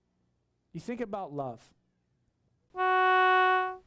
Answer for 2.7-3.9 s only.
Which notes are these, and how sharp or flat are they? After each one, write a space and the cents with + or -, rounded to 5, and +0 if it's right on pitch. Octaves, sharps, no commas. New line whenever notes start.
F#4 +5